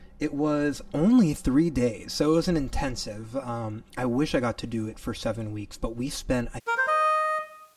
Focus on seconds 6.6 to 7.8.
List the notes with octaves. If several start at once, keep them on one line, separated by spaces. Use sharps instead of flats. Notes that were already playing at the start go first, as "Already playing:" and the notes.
A#4
C5
D#5